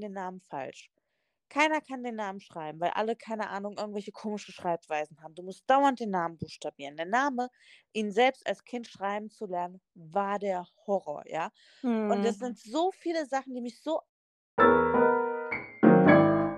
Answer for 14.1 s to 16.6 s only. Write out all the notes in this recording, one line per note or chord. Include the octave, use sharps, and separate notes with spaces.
E2 A#4 B4 C#5 E6 A6
B3 A#4 B4 D#5
C7 C#7
D#3 F#3 A#3 C4
G#1 D#3 E4 D5 G#6 C#7